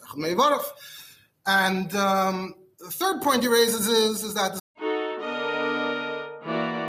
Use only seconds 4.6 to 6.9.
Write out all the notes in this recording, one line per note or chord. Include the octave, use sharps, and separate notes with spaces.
D#4 F#4 A4
D3 B3 D4 A#4 D#5
E3 A#3 F#4 D5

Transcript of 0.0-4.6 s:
achad me'ivarav. And um, the third point he raises is, is that there's